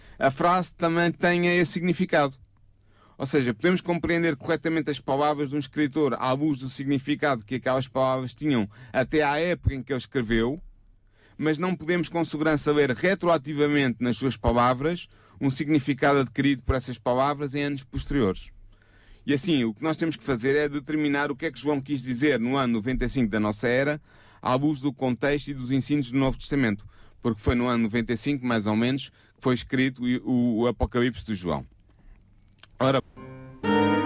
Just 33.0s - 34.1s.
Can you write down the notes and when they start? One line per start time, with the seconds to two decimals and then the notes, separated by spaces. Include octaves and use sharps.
33.17 C3
33.63 G#2 D3 B3 D4 D#4 A4 A#4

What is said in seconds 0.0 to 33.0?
a frase também tenha esse significado. Ou seja, podemos compreender corretamente as palavras de um escritor à luz do significado que aquelas palavras tinham até à época em que ele escreveu, mas não podemos com segurança ler retroativamente nas suas palavras um significado adquirido por essas palavras em anos posteriores. E assim, o que nós temos que fazer é determinar o que é que João quis dizer no ano 95 da nossa era, à luz do contexto e dos ensinos do Novo Testamento. Porque foi no ano 95, mais ou menos, que foi escrito o, o Apocalipse de João. Ora